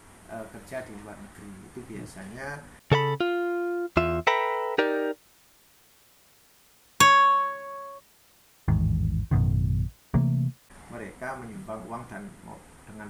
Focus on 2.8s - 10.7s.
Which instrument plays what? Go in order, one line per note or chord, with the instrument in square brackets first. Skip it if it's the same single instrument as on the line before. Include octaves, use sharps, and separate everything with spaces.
[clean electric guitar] C#3 A4 E5 B5
F4
E2 F4 E5
A4 B4 E5 G5 A#5 B5
D#4 G4 A#4 D5
[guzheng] C#5
[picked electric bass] A1 E2 G#2 D#3
A1 F#2 B2 D#3
C3 E3 A3 A#3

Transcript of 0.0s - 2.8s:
eh, kerja di luar negeri itu biasanya